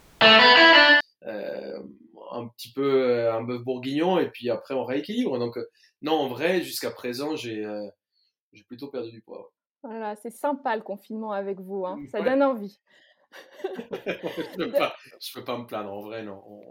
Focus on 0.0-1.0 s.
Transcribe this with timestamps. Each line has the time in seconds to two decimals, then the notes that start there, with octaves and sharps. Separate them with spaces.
0.22 A3
0.39 B3
0.57 E4
0.75 D4